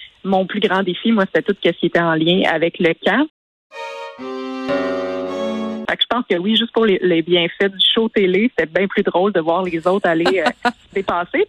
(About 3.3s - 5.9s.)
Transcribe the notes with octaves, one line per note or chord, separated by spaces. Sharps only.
A#4 C#5 D#5
C4 G4
F#2
A3 C#4 C#5